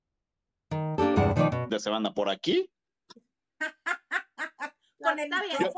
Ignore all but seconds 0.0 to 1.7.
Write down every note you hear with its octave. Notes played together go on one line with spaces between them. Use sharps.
D#3
A#3 D4 G4 A4
E2 G2 C3 G#3 E4 F#5
B2 D#3 F3 C#4 D#4 D5
B2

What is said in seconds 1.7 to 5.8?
de semana por aquí. Con el. Yo,